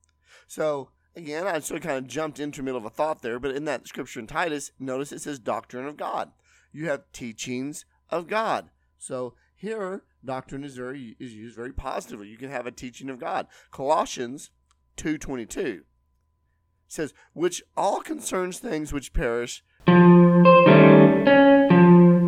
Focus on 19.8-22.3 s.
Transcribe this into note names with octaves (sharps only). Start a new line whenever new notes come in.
F3
C5
D#3 G3 A3 C#4
C#4
F3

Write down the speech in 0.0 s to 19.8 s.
So, again, I sort of kind of jumped into the middle of a thought there, but in that scripture in Titus, notice it says doctrine of God. You have teachings of God. So here, doctrine is very is used very positively. You can have a teaching of God. Colossians two twenty two says, which all concerns things which perish,